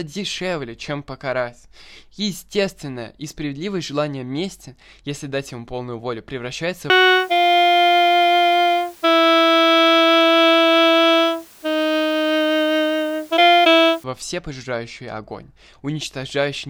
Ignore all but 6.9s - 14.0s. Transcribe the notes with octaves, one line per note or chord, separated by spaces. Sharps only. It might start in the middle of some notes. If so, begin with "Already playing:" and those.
Already playing: F#4
F4
E4
D#4
E4
F4
E4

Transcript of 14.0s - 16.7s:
во всепожирающий огонь, уничтожающий